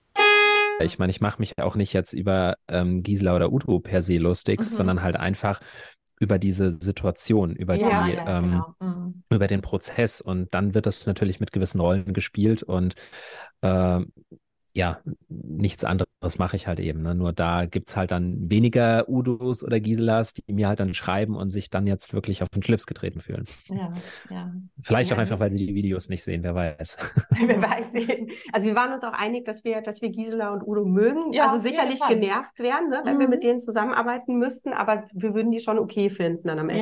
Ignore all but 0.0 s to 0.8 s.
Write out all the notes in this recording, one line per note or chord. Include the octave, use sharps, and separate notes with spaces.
G#4